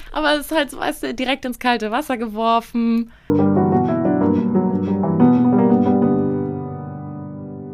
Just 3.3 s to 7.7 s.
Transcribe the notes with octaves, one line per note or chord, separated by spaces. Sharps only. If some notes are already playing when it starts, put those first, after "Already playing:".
Already playing: G2 D3 A#4
G3 G4
E3 F#4
B2 F#4
B2 E4
F#3 D4
G2 A#3
G2
F#3
G2
G3
E3
B2 B3
B2
B3
G3
A#3
G2 B3
G3 B3
D3 B3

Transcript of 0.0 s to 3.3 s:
Aber es ist halt, so, weißt du, direkt ins kalte Wasser geworfen.